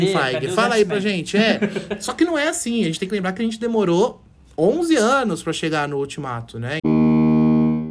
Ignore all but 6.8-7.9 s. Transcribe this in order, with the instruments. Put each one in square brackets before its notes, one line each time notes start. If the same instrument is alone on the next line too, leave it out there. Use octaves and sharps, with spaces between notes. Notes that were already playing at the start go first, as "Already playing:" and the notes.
[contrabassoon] D#2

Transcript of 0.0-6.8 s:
Kevin Feige? Fala aí pra gente. É. Só que não é assim. A gente tem que lembrar que a gente demorou 11 anos pra chegar no ultimato, né?